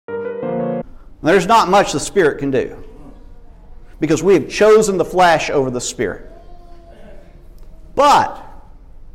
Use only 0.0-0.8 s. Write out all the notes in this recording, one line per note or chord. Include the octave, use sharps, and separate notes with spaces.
G2 A#4
B4
D3 F3 A#3 C5
C#5